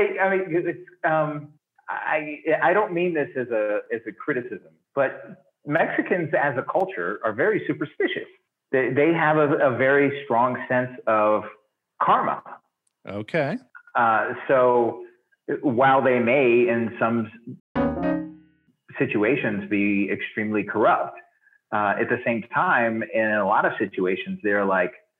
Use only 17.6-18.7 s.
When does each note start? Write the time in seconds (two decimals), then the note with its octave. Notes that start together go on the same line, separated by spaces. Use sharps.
17.76 D#2 B3 C#4
17.96 C#3 F3
18.03 C#4 D#4